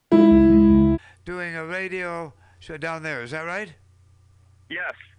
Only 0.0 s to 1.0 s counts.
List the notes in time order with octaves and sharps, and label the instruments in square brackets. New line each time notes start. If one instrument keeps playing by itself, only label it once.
[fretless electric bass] G#3 [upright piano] E4
[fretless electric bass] C#2
G#3
C#2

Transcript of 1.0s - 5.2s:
doing a radio show down there. Is that right? Yes.